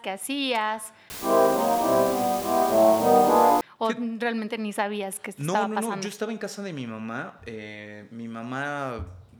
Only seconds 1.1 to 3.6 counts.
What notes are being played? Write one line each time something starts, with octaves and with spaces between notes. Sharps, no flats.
D#3 G#3 C4 E4 G4
F#3 A#3 D#4
B2 G3 C4 E4 G4
A#2 G3 B3
G#3 B3 E4 G4
A2 F#3 A3
D#3 G3 B3 D#4
A#3 D4 F4 G#4 B4